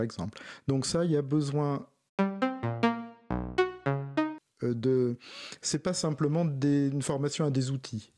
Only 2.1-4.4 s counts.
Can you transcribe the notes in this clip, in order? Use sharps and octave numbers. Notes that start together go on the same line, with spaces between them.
G3
C4
A#2
A#3
B1
F#4
C#3
D#4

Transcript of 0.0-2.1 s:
exemple. Donc ça, il y a besoin